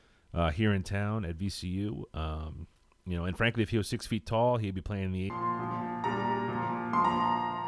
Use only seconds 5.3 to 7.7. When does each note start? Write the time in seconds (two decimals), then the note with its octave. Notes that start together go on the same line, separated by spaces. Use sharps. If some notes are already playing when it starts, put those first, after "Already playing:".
Already playing: A#2 F3 C6
5.59 A#2 F3
6.04 A#2 G3 A#5
6.48 A#2 F3
6.93 A#2 F3 C6
7.04 A#5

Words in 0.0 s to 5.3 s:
uh, here in town at VCU. Um, you know, and frankly, if he was six feet tall, he'd be playing in the